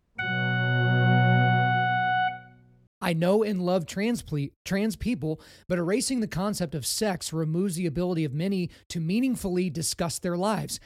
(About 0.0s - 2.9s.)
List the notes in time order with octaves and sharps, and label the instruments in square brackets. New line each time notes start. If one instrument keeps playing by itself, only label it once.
[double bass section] B2 F#3 [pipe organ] F#5